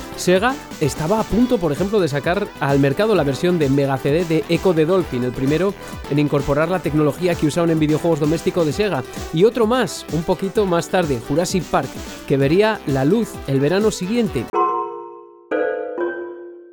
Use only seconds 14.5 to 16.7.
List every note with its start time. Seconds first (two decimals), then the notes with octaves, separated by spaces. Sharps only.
14.53 F4 G#4 A#4 F#5 A#5 C6
15.51 D#4 A4 B4 C5 D5 F5
15.98 F4 C#5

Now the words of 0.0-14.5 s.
Sega estaba a punto, por ejemplo, de sacar al mercado la versión de Mega CD de Echo de Dolphin, el primero en incorporar la tecnología que usaban en videojuegos domésticos de Sega. Y otro más, un poquito más tarde, Jurassic Park, que vería la luz el verano siguiente.